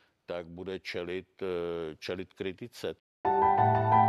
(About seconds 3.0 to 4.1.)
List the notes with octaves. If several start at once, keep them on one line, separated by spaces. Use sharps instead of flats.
G3 F#5 A5
G5 B5
A2 F#5 A5
F#5 A5
A3 G5 B5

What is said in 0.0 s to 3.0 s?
tak bude čelit, čelit kritice.